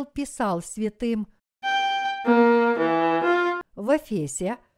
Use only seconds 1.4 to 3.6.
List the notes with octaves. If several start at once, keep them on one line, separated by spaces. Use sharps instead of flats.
G5
A#3
E3
F4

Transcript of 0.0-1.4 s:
писал святым